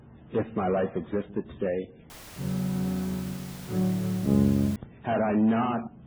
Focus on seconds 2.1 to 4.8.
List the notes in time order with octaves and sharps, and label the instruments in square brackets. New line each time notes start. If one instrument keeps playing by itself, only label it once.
[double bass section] E2 C#3 F#3
A2 D3 F#3
[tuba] C#2 [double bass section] F#2 G#3